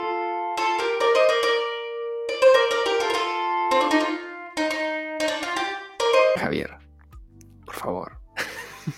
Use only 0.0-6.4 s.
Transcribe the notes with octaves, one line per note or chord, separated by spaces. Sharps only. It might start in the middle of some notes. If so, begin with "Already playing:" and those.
Already playing: F4 A4
F4 A4
G4 A#4
A#4 D5
C5 D#5
A#4 D5
A#4 D5
D5
C5
A#4 D5
A#4 D5
G4 A#4
F4 A4
A#4
F4 A4
C4
D4
D#4
F4
D#4
D#4
D#4
D4
F4
G4
A#4 D5
C5 D#5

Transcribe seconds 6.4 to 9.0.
Javier, por favor.